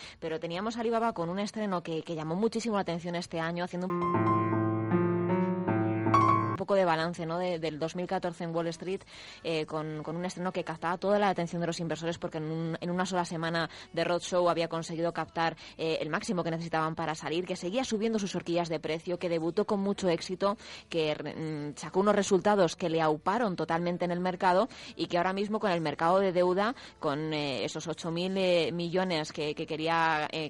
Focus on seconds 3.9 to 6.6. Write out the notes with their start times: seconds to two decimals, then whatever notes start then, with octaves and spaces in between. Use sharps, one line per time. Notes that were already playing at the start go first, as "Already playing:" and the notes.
Already playing: F3 C6
4.02 C6
4.14 A2
4.26 C6
4.52 A2
4.91 F3
5.29 F#3
5.67 A2
6.06 A2
6.14 C#6
6.21 C6
6.28 C#6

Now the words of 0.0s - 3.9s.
pero teníamos Alibaba con un estreno que, llamó muchísimo la atención este año, haciendo un